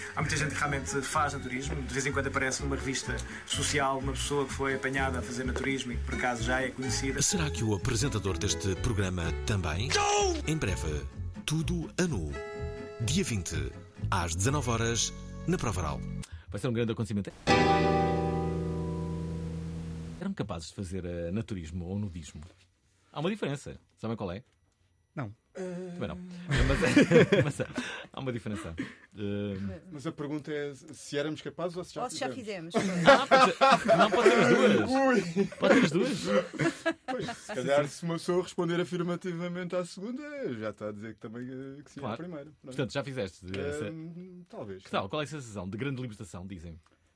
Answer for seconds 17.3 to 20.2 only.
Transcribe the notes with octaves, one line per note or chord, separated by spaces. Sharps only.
E2 B2 D#3 G3 B3 G4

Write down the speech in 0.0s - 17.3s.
Há muita gente que realmente faz naturismo. De vez em quando aparece numa revista social uma pessoa que foi apanhada a fazer naturismo e que por acaso já é conhecida. Será que o apresentador deste programa também? Em breve, tudo a nu. Dia 20, às 19 horas, na Provaral. Vai ser um grande acontecimento.